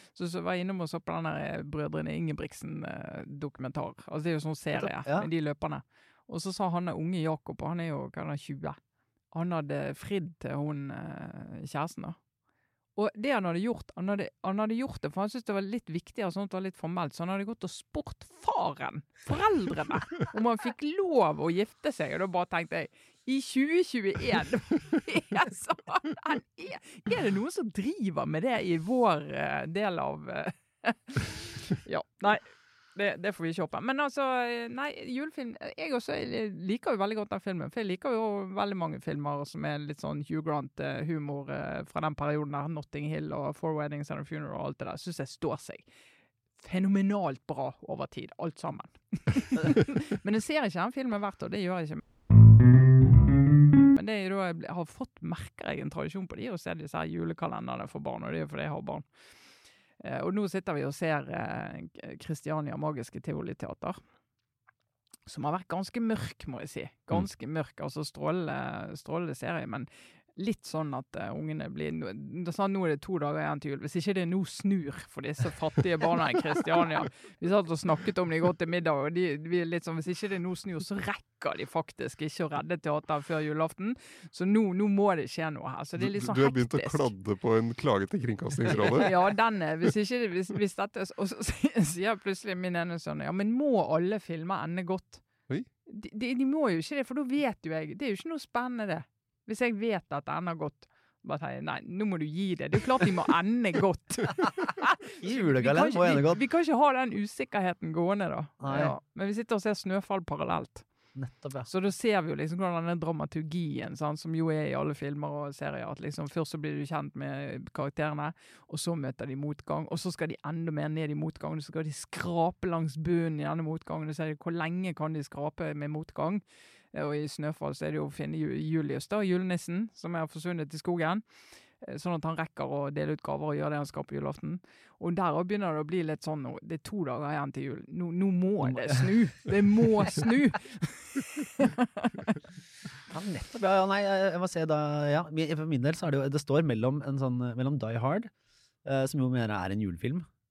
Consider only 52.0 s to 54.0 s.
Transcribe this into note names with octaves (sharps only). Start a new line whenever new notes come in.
A1
B2
C3
A#1
C#2
C#3
D3
C#4